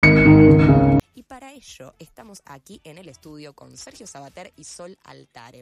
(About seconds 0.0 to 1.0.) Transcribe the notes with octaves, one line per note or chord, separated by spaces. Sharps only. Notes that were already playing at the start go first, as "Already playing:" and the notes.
G#1 C#7
G#2 D#3
C#2
C#3